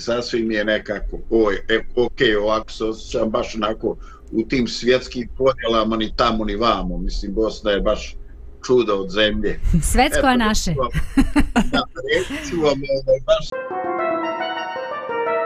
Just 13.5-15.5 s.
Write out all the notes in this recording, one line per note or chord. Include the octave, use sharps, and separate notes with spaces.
C5
F#4
F4
E5
E4
A#5
F#5
A#5
C5
D5
A#4
E5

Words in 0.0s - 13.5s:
sasvim je nekako, oj, e, ok, ovako osjećam baš onako u tim svjetskim podjelama ni tamo ni vamo. Mislim, Bosna je baš čudo od zemlje. Svetsko je naše. da, reći vam, ovaj, baš